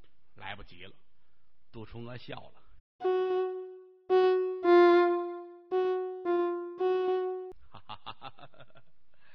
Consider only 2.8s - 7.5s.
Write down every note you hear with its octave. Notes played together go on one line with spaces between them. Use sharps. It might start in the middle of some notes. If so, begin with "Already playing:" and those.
F#4
F#4
F4
F#4
F4
F#4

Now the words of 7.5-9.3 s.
哈哈哈哈哈！